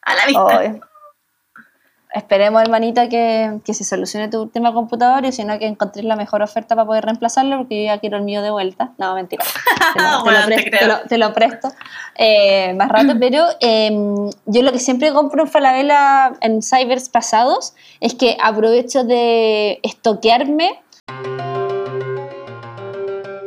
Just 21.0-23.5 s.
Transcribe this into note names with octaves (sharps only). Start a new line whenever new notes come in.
C3
C3
F4
G3
G3
C3
C3
C#4
F4
A#2
A#2
G3
G3
G3
G3